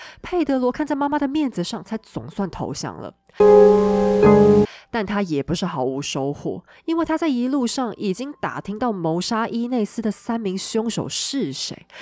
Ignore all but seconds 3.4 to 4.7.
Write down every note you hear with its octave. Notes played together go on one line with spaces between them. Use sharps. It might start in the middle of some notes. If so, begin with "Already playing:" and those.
Already playing: G3 G4 G#4 C5
G2 D3 G#3 G#4